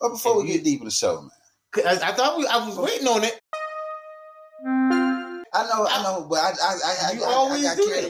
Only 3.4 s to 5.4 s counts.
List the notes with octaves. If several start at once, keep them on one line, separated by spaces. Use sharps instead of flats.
D#5
C4
F4 F6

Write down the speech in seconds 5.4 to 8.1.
I know, I know, but I, I, I, I, You I, I always got do carried that.